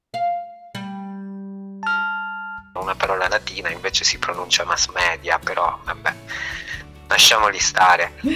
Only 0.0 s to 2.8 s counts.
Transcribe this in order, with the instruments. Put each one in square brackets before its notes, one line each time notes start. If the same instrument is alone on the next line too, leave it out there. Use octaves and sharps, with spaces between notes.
[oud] F5
G3
[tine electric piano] A5 F6